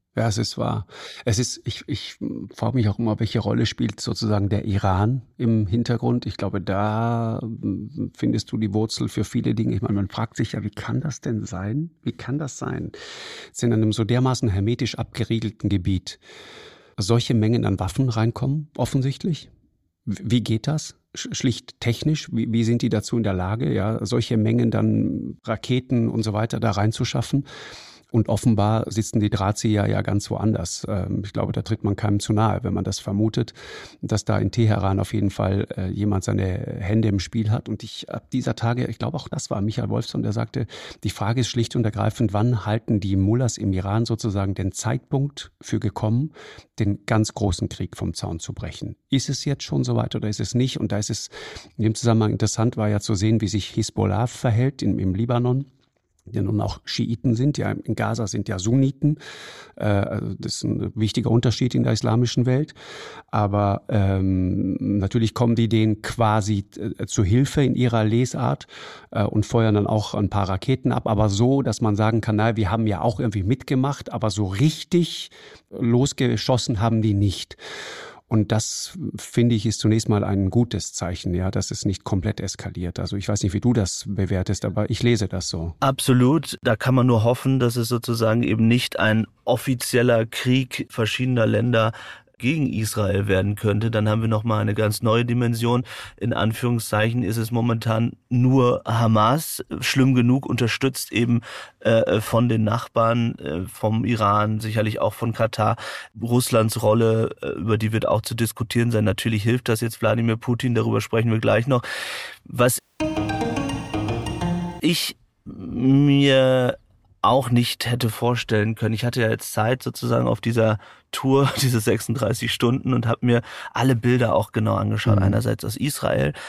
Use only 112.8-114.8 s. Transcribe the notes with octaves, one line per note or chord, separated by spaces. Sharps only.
D#4
G#2
G5
A#3
C#4
A#5
G#2
A#2
A#5
F3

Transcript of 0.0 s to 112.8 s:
Ja, es ist wahr. Es ist, ich, ich frage mich auch immer, welche Rolle spielt sozusagen der Iran im Hintergrund. Ich glaube, da hm, findest du die Wurzel für viele Dinge. Ich meine, man fragt sich ja, wie kann das denn sein? Wie kann das sein? Sind in einem so dermaßen hermetisch abgeriegelten Gebiet solche Mengen an Waffen reinkommen, offensichtlich? Wie geht das? Schlicht technisch? Wie, wie sind die dazu in der Lage, ja, solche Mengen dann Raketen und so weiter da reinzuschaffen? Und offenbar sitzen die Drahtzieher ja ganz woanders. Ähm, ich glaube, da tritt man keinem zu nahe, wenn man das vermutet, dass da in Teheran auf jeden Fall äh, jemand seine Hände im Spiel hat. Und ich ab dieser Tage, ich glaube auch das war Michael Wolfson, der sagte, die Frage ist schlicht und ergreifend, wann halten die Mullahs im Iran sozusagen den Zeitpunkt für gekommen, den ganz großen Krieg vom Zaun zu brechen? Ist es jetzt schon soweit oder ist es nicht? Und da ist es in dem Zusammenhang interessant, war ja zu sehen, wie sich Hisbollah verhält im, im Libanon der nun auch Schiiten sind. Ja, in Gaza sind ja Sunniten. Äh, also das ist ein wichtiger Unterschied in der islamischen Welt. Aber ähm, natürlich kommen die denen quasi äh, zu Hilfe in ihrer Lesart äh, und feuern dann auch ein paar Raketen ab. Aber so, dass man sagen kann, na, wir haben ja auch irgendwie mitgemacht, aber so richtig losgeschossen haben die nicht. Und das finde ich ist zunächst mal ein gutes Zeichen, ja, dass es nicht komplett eskaliert. Also ich weiß nicht, wie du das bewertest, aber ich lese das so. Absolut. Da kann man nur hoffen, dass es sozusagen eben nicht ein offizieller Krieg verschiedener Länder gegen Israel werden könnte, dann haben wir nochmal eine ganz neue Dimension. In Anführungszeichen ist es momentan nur Hamas, schlimm genug unterstützt eben äh, von den Nachbarn, äh, vom Iran, sicherlich auch von Katar. Russlands Rolle, äh, über die wird auch zu diskutieren sein. Natürlich hilft das jetzt Wladimir Putin, darüber sprechen wir gleich noch. Was